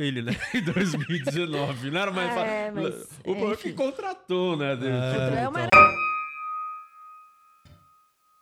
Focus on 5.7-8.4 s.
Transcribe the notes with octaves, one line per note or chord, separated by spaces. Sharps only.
D#6 D7 D#7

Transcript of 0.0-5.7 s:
ele, né? Em 2019. Não era mais É, fácil. mas, o é, é, que contratou, né? Tipo, É uma, então.